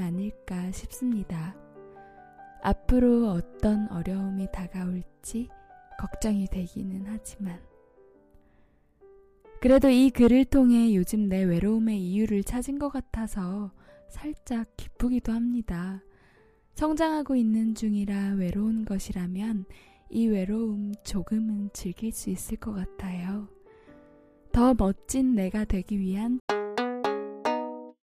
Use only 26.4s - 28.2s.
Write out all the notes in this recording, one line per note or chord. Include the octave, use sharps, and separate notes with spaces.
G#3
B3
G#3 C#4
B3 D#4